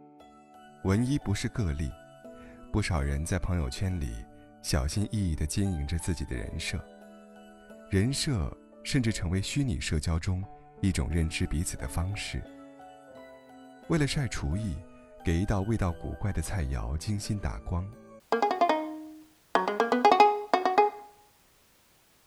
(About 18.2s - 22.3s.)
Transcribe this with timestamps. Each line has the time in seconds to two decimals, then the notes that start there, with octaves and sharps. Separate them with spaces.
18.32 A#3
18.42 G#4
18.51 F#4
18.61 F4
18.69 D#4
19.55 F#3
19.68 G#3
19.80 A#3
19.92 B3
20.05 G#4
20.11 F#4
20.20 G#4
20.53 F#4
20.65 F#4
20.78 G#4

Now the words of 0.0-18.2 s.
文一不是个例，不少人在朋友圈里小心翼翼地经营着自己的人设，人设甚至成为虚拟社交中一种认知彼此的方式。为了晒厨艺，给一道味道古怪的菜肴精心打光；